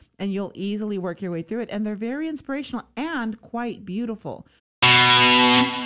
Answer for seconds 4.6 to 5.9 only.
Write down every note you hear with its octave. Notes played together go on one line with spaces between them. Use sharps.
B2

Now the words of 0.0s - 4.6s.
and you'll easily work your way through it and they're very inspirational and quite beautiful